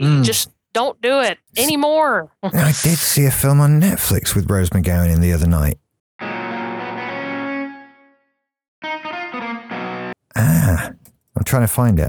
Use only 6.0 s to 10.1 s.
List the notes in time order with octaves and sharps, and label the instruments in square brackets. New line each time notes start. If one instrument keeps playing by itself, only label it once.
[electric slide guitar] A#2 F#3 G#3
A#3
B3
B3
C#4
D#4
D#4
F4
B3
A#3
B2 F#3 A#3